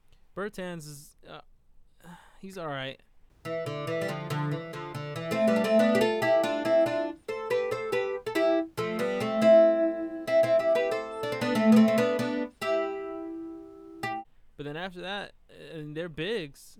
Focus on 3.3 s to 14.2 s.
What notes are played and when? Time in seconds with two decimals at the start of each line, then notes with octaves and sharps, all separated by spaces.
3.45 E3
3.66 D3
3.87 E3
4.01 G3
4.08 D3 F3
4.30 D3 F3
4.52 E3
4.73 D3 F3
4.95 D3
5.16 E3
5.31 A3 C4
5.47 G3 B3
5.56 D4
5.64 A3 C4
5.79 B3 D4
5.95 G4
6.01 F4 A4
6.22 E4 G4
6.44 D4 F4
6.65 C4 E4
6.86 D4 F4
7.28 A4 C5
7.50 G4 B4
7.71 A4 C5
7.92 G4 B4
8.27 A4
8.35 E4 G4
8.78 F3 A3
8.99 G3 B3
9.20 A3 C4
9.42 C4 E4
10.28 C4 E4
10.43 C4 E4
10.59 E4 G4
10.75 G4 B4
10.91 A4 C5
11.23 D4
11.32 C4
11.41 B3 D4
11.55 A3 C4
11.72 B3
11.76 A3 C4
11.88 C4
11.98 B3 D4
12.19 B3 D4
12.62 E4 G4
14.03 G4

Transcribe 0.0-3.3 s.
Bertans is, uh, he's all right.